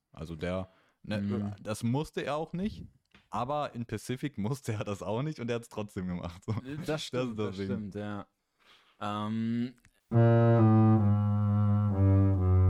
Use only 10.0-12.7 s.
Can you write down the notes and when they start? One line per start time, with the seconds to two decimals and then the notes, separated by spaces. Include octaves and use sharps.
10.14 A#2
10.59 A2
11.03 G#2
11.92 G2
12.38 F#2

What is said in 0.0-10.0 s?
Also der Ne, mhm. Das musste er auch nicht, aber in Pacific musste er das auch nicht und er hat es trotzdem gemacht. So. Das stimmt, das, das stimmt, ja. Ähm,